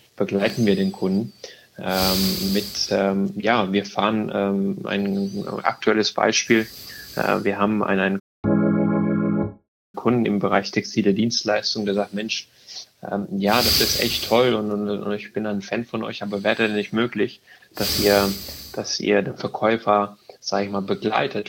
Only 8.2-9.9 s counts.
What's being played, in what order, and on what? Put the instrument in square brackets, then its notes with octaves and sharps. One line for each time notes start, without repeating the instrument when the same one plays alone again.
[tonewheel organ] G#2 E3 G#3 C#4